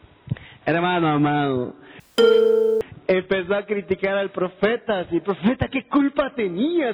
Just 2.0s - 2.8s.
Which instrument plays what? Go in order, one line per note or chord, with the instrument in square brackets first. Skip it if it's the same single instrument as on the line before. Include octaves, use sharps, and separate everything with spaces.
[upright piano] A3 [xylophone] A#4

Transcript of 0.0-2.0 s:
Hermano amado,